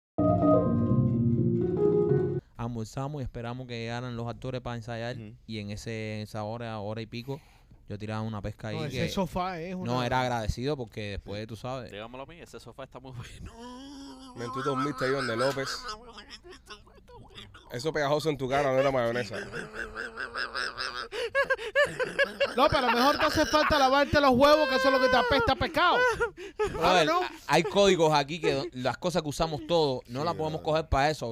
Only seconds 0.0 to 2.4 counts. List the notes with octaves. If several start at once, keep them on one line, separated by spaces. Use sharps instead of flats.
A#1 D#5
F5
A#1 D#5
C5
A#2
C2
A#2
F3
D#2 F#4
G#4
F3
G#4
C#3 F#4